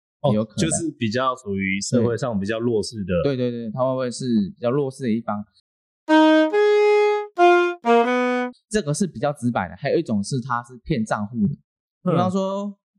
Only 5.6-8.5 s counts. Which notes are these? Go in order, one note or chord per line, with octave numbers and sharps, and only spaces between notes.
D#4
G#4
F4
A#3
B3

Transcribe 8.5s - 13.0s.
这个是比较直白的。还有一种是他是骗账户的，比方说，